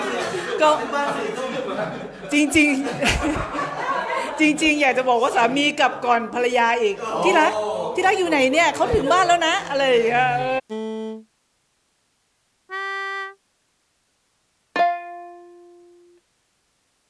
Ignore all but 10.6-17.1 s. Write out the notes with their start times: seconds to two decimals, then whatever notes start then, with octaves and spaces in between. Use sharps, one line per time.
10.71 A3
12.71 G4
14.76 F4 F5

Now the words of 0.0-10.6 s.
ก็จริงจริงๆจริง ๆ อยากจะบอกว่าสามีกลับก่อนภรรยาอีก ที่รักที่รักอยู่ไหนเนี่ยเขาถึงบ้านแล้วนะอะไรอย่างเงี้ยเอ